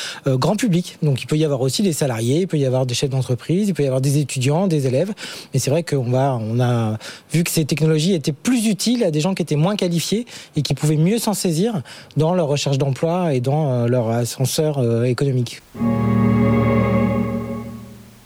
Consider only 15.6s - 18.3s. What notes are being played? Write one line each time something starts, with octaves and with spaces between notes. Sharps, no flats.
D2 A#2 G3 A#3 G#4 C#5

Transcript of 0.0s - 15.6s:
euh, grand public. Donc il peut y avoir aussi des salariés, il peut y avoir des chefs d'entreprise, il peut y avoir des étudiants, des élèves. Mais c'est vrai qu'on va, on a vu que ces technologies étaient plus utiles à des gens qui étaient moins qualifiés et qui pouvaient mieux s'en saisir dans leur recherche d'emploi et dans leur ascenseur économique.